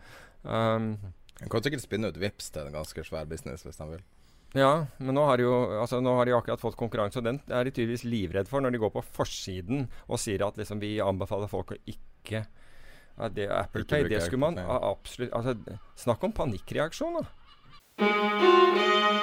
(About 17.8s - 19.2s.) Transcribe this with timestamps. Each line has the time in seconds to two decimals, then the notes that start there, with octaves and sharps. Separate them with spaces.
17.99 G#3
18.39 F4 F#4
18.73 G#3 D#5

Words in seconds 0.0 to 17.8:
Um, han kan sikkert spinne ut VIPS til en ganske svær business hvis han vil. Ja, men nå har, jo, altså, nå har de akkurat fått konkurranse, og den er de tydeligvis livredd for når de går på forsiden og sier at liksom, vi anbefaler folk å ikke ja, det Apple Pay, det skulle man absolutt altså, Snakk om panikkreaksjon, da.